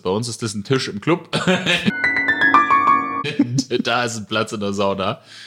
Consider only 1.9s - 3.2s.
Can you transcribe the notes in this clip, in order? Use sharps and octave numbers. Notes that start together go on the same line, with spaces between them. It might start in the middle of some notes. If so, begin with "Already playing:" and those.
Already playing: F#6 C7
B6
B6
A6
G#6
D6
C#6
C#6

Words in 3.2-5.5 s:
da ist ein Platz in der Sauna.